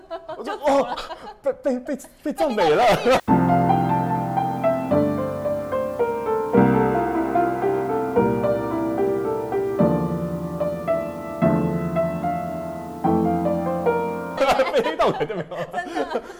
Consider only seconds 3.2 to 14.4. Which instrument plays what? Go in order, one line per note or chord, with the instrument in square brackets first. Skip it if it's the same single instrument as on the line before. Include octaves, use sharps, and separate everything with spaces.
[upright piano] C2 C3 F3 A5
F5
G5
A5
A5
G5
E5
G2 D3 A3 D5
C5
D5
C5
A#4
A4
C2 C3 G3 A#3 A#4
A4
F4
E4
F4
G4
A4
C2 A#2 G3 A#4
D5
E4
G4
A4
G4
E2 D3 F3 A#3 D5
D5
E5
E2 D3 F3 A3 E5
E5
F5
F2 E3 A3 G5
F5
D5
C5
A#4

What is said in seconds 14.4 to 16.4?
被黑到肯定没有。真的。